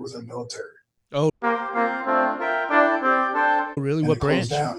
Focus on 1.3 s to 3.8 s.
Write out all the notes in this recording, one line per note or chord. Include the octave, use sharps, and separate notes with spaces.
A#3 G4 C5 G5
A#3 C4 F4 C5 F5
A3 C4 D4 F4
F4 A#4 E5 G5
D4 E4 A4 D5 G5
C4 G4 D5 G5
D4 A4 C5 G5